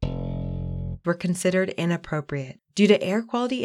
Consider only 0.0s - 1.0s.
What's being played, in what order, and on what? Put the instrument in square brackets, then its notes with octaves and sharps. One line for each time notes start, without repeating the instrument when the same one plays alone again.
[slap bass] F1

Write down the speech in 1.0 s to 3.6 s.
were considered inappropriate due to air quality